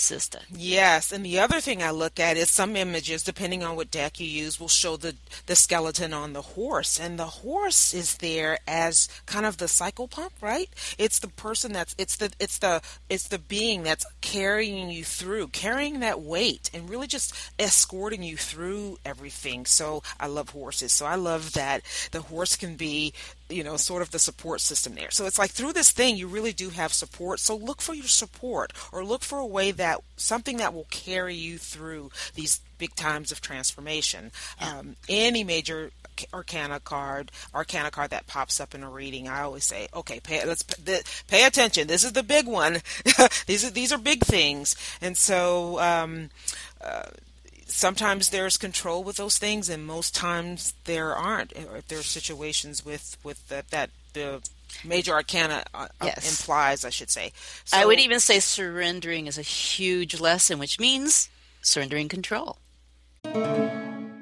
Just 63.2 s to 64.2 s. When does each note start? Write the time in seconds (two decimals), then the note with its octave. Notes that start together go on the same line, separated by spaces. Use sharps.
63.24 D#4
63.34 A3
63.44 D3
63.54 C#4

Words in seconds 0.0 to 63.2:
sister. Yeah Yes, and the other thing I look at is some images, depending on what deck you use, will show the the skeleton on the horse, and the horse is there as kind of the psychopomp, right? It's the person that's it's the it's the it's the being that's carrying you through, carrying that weight, and really just escorting you through everything. So I love horses. So I love that the horse can be you know, sort of the support system there. So it's like through this thing, you really do have support. So look for your support or look for a way that something that will carry you through these big times of transformation. Yeah. Um, any major arcana card, arcana card that pops up in a reading, I always say, okay, pay, let's pay attention. This is the big one. these are, these are big things. And so, um, uh, sometimes there's control with those things, and most times there aren't. Or there are situations with with that, that the major arcana uh, uh, yes. implies, I should say. So, I would even say surrendering is a huge lesson, which means surrendering control.